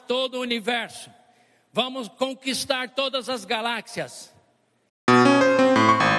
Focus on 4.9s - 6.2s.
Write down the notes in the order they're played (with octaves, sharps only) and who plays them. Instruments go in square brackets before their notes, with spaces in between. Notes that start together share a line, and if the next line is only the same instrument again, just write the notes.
[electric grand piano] B2
C#4
C5
C4
A2
C#6
G#1